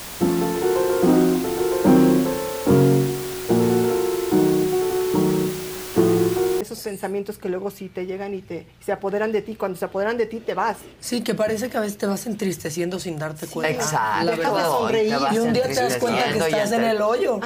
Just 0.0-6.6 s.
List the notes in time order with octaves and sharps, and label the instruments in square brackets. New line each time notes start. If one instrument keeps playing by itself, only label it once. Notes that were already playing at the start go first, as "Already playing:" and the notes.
[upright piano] F3 A3 C#4 [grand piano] F4 A4
[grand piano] F4 A4
A4
F#4 A#4
A4 C5
F#4 A#4
[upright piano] F3 C4 D#4 [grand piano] F#4
[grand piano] F#4
F4
F#4
F4 A4
F#4 A#4
A4 C5
[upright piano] D#3 F#3 C4 F4 [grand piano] A#4 C#5
[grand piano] A4 C5
[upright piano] C#3 F#3 A#3 C#4 [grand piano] F#4 A#4
[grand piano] F#4
[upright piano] A#2 F3 A#3 [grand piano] F#4
[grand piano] A4
F#4
A#4
F4 A4
[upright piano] D#3 F#3 A3 D#4 [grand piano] F#4
[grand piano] F#4
A4
F#4
[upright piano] D#3 F#3 A3
[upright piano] A2 F3 A3 [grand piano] F#4
[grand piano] F4
F#4
F#4 A#4